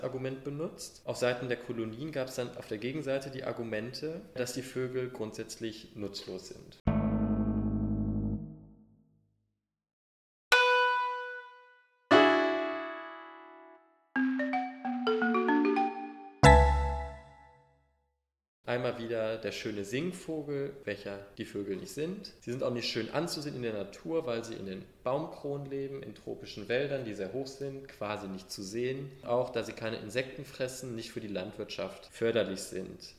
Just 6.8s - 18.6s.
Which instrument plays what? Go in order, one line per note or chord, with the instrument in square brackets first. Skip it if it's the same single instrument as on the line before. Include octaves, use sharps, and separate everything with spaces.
[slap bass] G#1 A3
[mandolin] B4
[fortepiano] D4 E4 F#4 G#4
[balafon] C4
D5
F#5
B3
A4
A#3
F#4
D4
G4
G5
[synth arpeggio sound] C#2 B4 E5 G#5 A5 B6